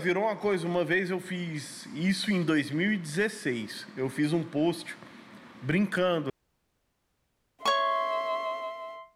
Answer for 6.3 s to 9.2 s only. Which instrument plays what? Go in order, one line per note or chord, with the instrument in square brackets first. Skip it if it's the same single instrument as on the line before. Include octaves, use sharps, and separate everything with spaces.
[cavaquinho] C#5 C#6 [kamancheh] E5 C6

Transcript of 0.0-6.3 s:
virou uma coisa. Uma vez eu fiz isso em 2016. Eu fiz um post brincando,